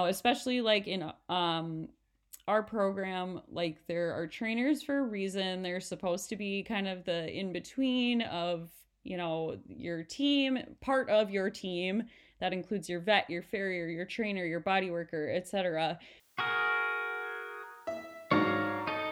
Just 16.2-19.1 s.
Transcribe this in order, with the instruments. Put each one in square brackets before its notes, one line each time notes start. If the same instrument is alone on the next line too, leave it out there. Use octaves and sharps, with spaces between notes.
[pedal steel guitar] F#4 G#4 A#4
[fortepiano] E5
[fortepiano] G#2 F#3 D4 [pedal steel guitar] C#5 F5 A#5
[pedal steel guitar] D#4 A4 D#5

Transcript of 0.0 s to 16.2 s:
especially like in, um, our program like there are trainers for a reason they're supposed to be kind of the in between of you know your team part of your team that includes your vet, your farrier, your trainer, your body worker, etc.